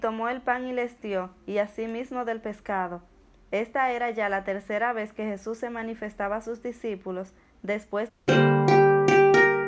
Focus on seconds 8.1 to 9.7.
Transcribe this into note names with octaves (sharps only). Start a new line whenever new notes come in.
D3 G3 A#3 C5
G4
G4
A#4